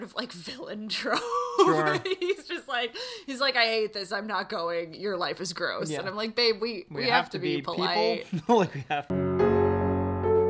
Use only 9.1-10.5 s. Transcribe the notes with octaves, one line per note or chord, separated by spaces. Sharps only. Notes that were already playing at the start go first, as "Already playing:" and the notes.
Already playing: F#2 C#3
F#1 G#4
F#2
F#3 A4